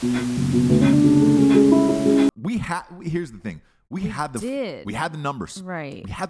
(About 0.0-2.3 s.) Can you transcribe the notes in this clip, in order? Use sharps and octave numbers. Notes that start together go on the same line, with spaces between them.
B2
B2
F#1
B2
D2 B3
C#4
D2
D4
C#3
A3
G#3 C#4
G#3
E4
E4
G#3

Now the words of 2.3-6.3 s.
we had. Here's the thing. We, had the did. we had the numbers. Right. We had